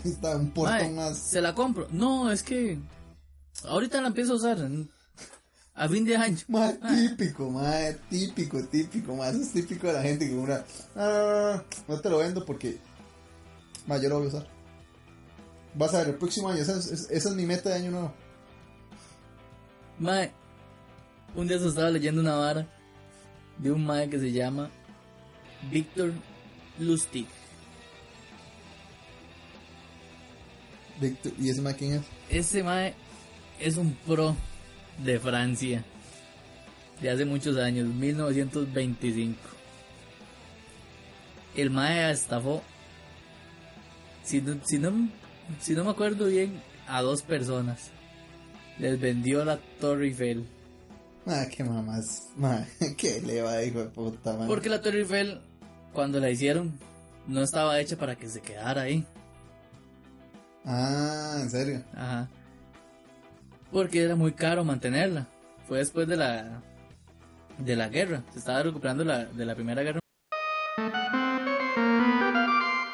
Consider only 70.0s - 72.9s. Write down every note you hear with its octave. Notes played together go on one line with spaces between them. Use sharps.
D#5
A3
F#5
C4
C#5
C5
A#3
B3
G4
F5
D6
C6